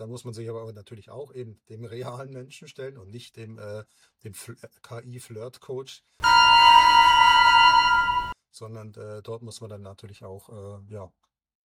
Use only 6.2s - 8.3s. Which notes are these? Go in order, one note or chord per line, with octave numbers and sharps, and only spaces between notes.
A#5 B5 F6